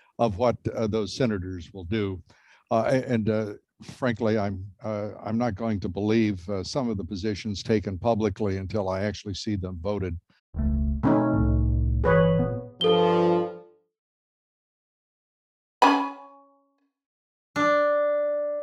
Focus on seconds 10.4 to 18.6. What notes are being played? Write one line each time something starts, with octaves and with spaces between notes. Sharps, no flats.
E1 C#2 A3
B2 D#3 A3 C4 C#4 D#4
C2 A2
G1 E3 G#4 B4 C#5
A#2 B3
G2 F3 A4 G7
C#4 G#5 B5
D4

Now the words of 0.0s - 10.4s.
of what uh, those senators will do, uh, and uh, frankly, I'm I'm not going to believe some of the positions taken publicly until I actually see them voted